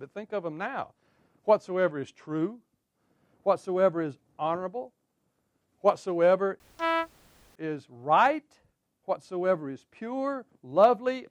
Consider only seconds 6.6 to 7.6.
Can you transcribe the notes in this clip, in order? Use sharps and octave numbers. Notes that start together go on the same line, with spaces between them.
E4